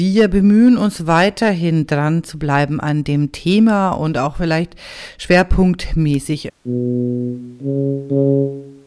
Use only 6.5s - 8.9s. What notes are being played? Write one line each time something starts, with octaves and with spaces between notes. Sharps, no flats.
B2
C#3
C#3